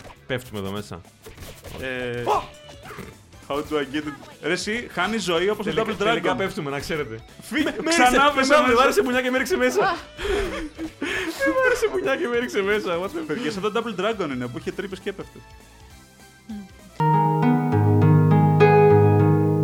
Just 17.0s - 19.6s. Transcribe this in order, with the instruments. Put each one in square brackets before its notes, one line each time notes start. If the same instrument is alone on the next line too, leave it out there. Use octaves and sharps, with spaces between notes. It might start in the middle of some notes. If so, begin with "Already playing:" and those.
Already playing: [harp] D#3 A#4
G#3
B3
G#2
D#3
G#3
B3 G#4
G#2
D#3